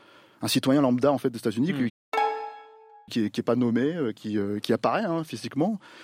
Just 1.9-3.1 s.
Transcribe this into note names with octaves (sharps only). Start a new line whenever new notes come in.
A4 G#5